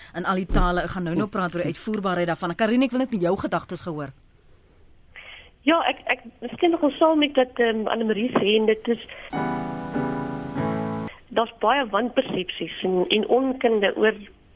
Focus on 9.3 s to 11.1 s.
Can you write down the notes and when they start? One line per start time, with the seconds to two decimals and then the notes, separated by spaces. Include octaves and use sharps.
9.33 C#3 E3 G3 B3 F#5
9.94 C#3 E3 G3 B3
10.55 A2 E3 A3 C#4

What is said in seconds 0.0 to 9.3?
in al die tale. Ek gaan nou nou praat oor die uitvoerbaarheid daarvan. Karine, ek wil net jou gedagtes gehoor. Ja, ek ek stem nogal saam met dat ehm um, Anne Marie sê en dit is